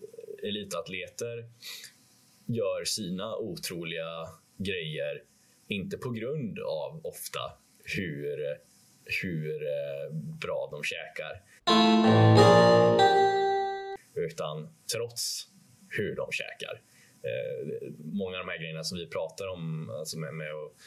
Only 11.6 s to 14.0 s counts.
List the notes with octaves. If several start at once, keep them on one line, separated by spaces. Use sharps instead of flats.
A3 E4 F4
A1 A2
A#1 G#4 A#4 D5
G4